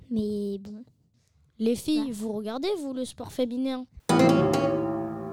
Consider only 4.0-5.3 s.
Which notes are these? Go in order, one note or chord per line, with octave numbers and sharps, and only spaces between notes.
A1 B3
C4
A1 C#4
D#2
C#4